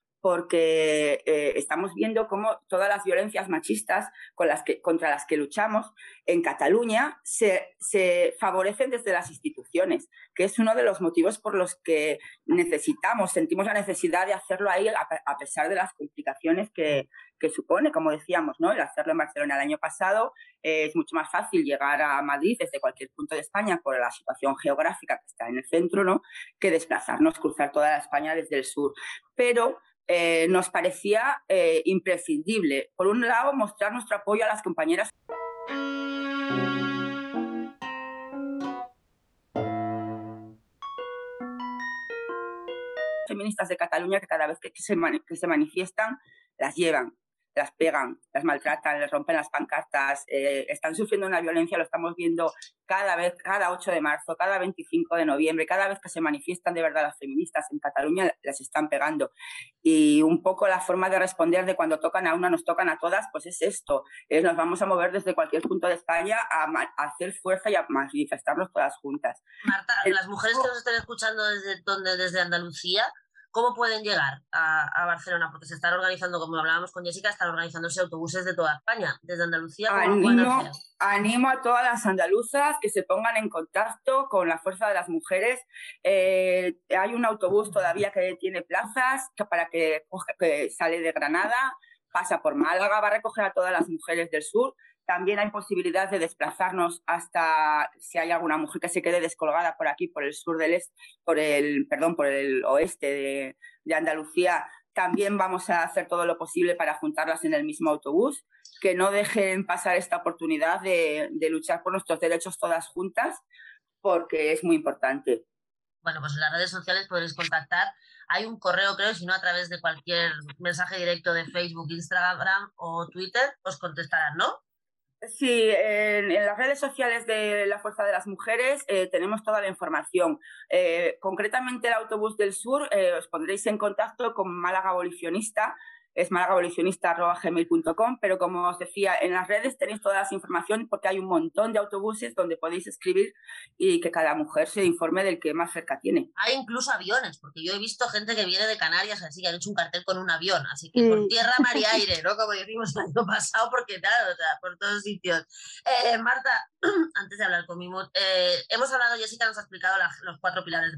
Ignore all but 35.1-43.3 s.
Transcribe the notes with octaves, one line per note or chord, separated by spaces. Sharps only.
A#4 E5 B5
C#4 C#5
C3 G#3 F#4
A#3 E4 G5
C4 A#5
C#4
B3 F#4
A2 F5
C#6
B4
B3
B5
A#6
A#4
F4
B4
D#5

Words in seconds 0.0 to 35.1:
porque eh, estamos viendo cómo todas las violencias machistas con las que, contra las que luchamos en Cataluña se, se favorecen desde las instituciones, que es uno de los motivos por los que necesitamos, sentimos la necesidad de hacerlo ahí a, a pesar de las complicaciones que, que supone, como decíamos, ¿no? El hacerlo en Barcelona el año pasado eh, es mucho más fácil llegar a Madrid desde cualquier punto de España por la situación geográfica que está en el centro, ¿no? Que desplazarnos, cruzar toda la España desde el sur. Pero eh, nos parecía eh, imprescindible, por un lado, mostrar nuestro apoyo a las compañeras